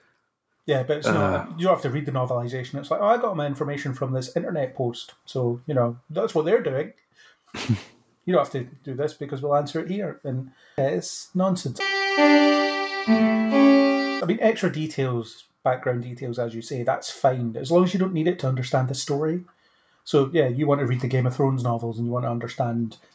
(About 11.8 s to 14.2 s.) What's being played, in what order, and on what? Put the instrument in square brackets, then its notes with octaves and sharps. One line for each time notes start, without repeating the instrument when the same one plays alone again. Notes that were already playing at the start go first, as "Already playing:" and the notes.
Already playing: [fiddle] G4
[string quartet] D4
[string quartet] A3 [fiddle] E4
[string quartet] C#4 [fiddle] G4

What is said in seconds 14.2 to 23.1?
I mean, extra details, background details, as you say, that's fine as long as you don't need it to understand the story. So yeah, you want to read the Game of Thrones novels and you want to understand